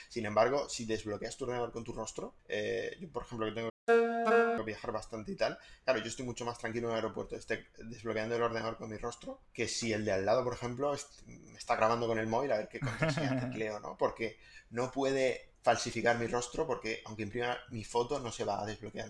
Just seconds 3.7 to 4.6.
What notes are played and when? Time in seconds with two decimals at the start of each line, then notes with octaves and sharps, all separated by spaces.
3.88 A#3
4.26 A3
4.30 A#3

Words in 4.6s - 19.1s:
que viajar bastante y tal, claro, yo estoy mucho más tranquilo en el aeropuerto, esté desbloqueando el ordenador con mi rostro, que si el de al lado, por ejemplo, me está grabando con el móvil a ver qué contraseña tecleo, ¿no? Porque no puede falsificar mi rostro porque aunque imprima mi foto no se va a desbloquear